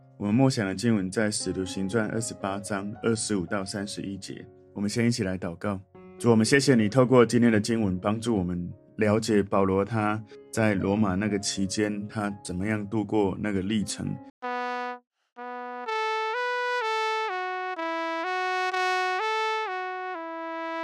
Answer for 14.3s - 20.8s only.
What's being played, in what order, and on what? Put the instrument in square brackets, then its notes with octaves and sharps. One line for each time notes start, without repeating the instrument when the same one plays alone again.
[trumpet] B3
B3
A4
B4
A4
F#4
E4
F#4
F#4
A4
F#4
E4